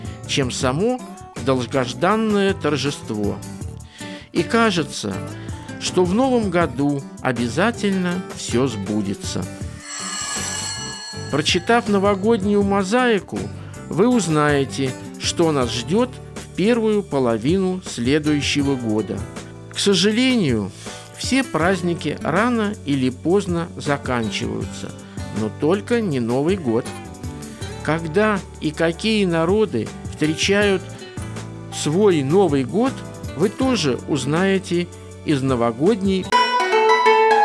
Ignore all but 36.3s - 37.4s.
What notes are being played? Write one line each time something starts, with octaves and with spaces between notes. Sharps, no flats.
B4
F#4
A4
B5
A4
G#5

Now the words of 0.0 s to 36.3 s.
чем само долгожданное торжество. И кажется, что в новом году обязательно все сбудется. Прочитав новогоднюю мозаику, вы узнаете, что нас ждет в первую половину следующего года. К сожалению, все праздники рано или поздно заканчиваются, но только не Новый год. Когда и какие народы встречают свой Новый год, вы тоже узнаете из новогодней